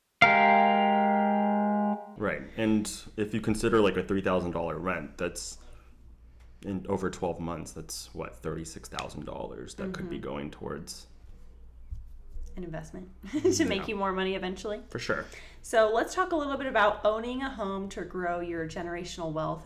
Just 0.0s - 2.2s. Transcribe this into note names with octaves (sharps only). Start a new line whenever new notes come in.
G#3 G4 A#4 F5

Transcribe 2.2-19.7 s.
Right, and if you consider like a three thousand dollar rent, that's in over twelve months. That's what thirty six thousand dollars that mm-hmm. could be mm-hmm. going towards an investment to make you more money eventually. For sure. So let's talk a little bit about owning a home to grow your generational wealth